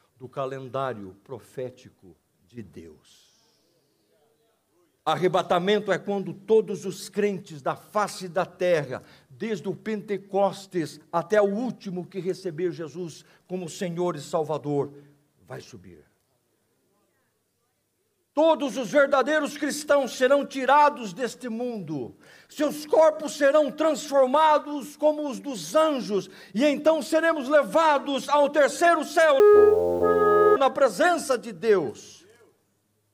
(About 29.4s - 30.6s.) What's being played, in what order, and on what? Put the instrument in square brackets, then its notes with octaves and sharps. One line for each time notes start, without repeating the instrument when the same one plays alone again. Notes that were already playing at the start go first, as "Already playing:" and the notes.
Already playing: [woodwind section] G#4
F2
F2 G#4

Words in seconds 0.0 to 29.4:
do calendário profético de Deus. Arrebatamento é quando todos os crentes da face da terra, desde o Pentecostes até o último que receber Jesus como Senhor e Salvador, vai subir. Todos os verdadeiros cristãos serão tirados deste mundo, seus corpos serão transformados como os dos anjos, e então seremos levados ao terceiro céu